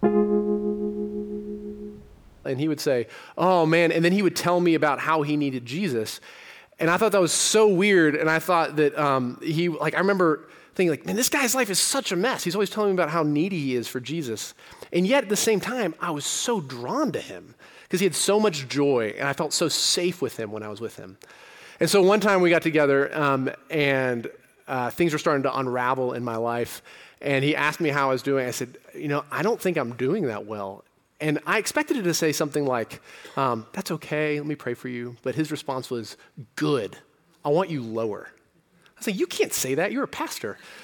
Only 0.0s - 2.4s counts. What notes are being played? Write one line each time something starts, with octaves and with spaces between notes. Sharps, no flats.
G#3 F4 G#4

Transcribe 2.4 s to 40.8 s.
And he would say, Oh, man. And then he would tell me about how he needed Jesus. And I thought that was so weird. And I thought that um, he, like, I remember thinking, like, man, this guy's life is such a mess. He's always telling me about how needy he is for Jesus. And yet at the same time, I was so drawn to him because he had so much joy, and I felt so safe with him when I was with him. And so one time we got together, um, and uh, things were starting to unravel in my life. And he asked me how I was doing. I said, You know, I don't think I'm doing that well. And I expected him to say something like, um, That's okay, let me pray for you. But his response was, Good, I want you lower. I was like, You can't say that, you're a pastor.